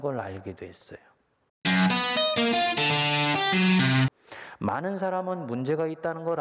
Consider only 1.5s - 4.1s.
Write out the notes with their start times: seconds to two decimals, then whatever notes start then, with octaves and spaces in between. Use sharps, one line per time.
1.65 F#2
1.90 B3
2.17 D#5
2.37 A#3
2.53 F4
2.77 D3
2.91 D3
3.36 G4
3.53 F#3
3.80 C3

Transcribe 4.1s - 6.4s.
많은 사람은 문제가 있다는 걸